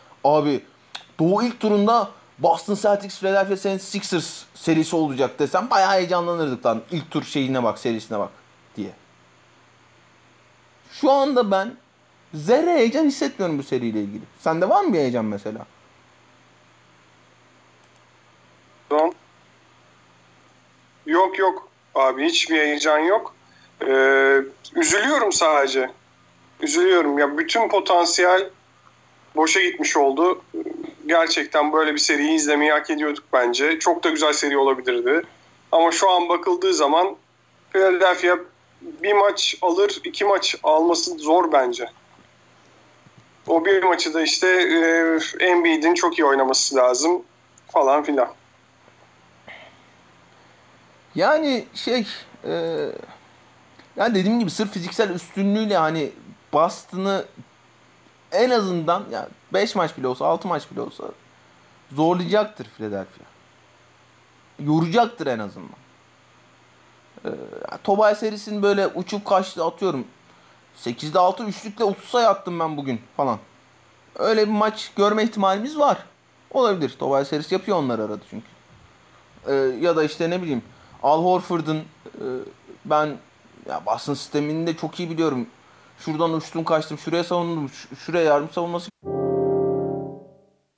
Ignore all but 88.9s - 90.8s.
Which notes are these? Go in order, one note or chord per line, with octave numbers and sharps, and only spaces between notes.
F2 C#3 G3 D#4 G4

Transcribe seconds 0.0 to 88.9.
abi Doğu ilk turunda Boston Celtics Philadelphia 76ers serisi olacak desem bayağı heyecanlanırdık lan. İlk tur şeyine bak, serisine bak diye. Şu anda ben zerre heyecan hissetmiyorum bu seriyle ilgili. Sende var mı bir heyecan mesela? Tamam. Yok yok abi hiçbir heyecan yok. Ee, üzülüyorum sadece. Üzülüyorum ya bütün potansiyel boşa gitmiş oldu. Gerçekten böyle bir seriyi izlemeyi hak ediyorduk bence. Çok da güzel seri olabilirdi. Ama şu an bakıldığı zaman Philadelphia bir maç alır, iki maç alması zor bence. O bir maçı da işte e, Embiid'in çok iyi oynaması lazım falan filan. Yani şey e, yani dediğim gibi sırf fiziksel üstünlüğüyle hani Boston'ı en azından ya 5 maç bile olsa 6 maç bile olsa zorlayacaktır Philadelphia. Yoracaktır en azından. Ee, Tobay serisinin böyle uçup kaçtı atıyorum. 8'de 6 üçlükle 30 sayı attım ben bugün falan. Öyle bir maç görme ihtimalimiz var. Olabilir. Tobay serisi yapıyor onlar arada çünkü. Ee, ya da işte ne bileyim Al Horford'un e, ben ya basın sistemini de çok iyi biliyorum. Şuradan uçtum kaçtım, şuraya savundum, şuraya yardım savunması